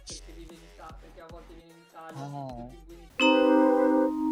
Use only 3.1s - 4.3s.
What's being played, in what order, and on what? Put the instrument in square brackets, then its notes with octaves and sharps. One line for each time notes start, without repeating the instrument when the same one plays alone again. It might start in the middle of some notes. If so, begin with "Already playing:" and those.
[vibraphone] C4 D#4 A#5 [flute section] G4 B4 C5